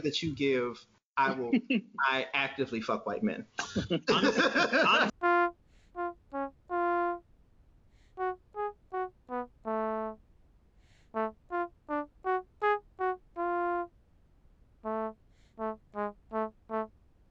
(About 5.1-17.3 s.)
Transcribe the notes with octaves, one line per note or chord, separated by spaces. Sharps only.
F4
F4
C#4
F4
F#4
G#4
F#4
B3
A3
A3
F4
D4
F#4
G#4
F#4
F4
A3
A3
G#3
A3
A3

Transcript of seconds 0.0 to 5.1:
that you give. I will. I actively fuck white men. I'm, I'm